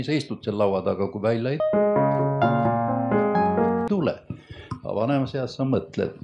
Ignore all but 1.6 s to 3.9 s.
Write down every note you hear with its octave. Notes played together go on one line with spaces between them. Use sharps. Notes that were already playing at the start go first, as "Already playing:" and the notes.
Already playing: D#5
G#3
C#3
C#3
A#2 F5
A#2
C4
G#3
F#2 G#5
A#3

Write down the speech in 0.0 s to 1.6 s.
mis sa istud seal laua taga, kui välja ei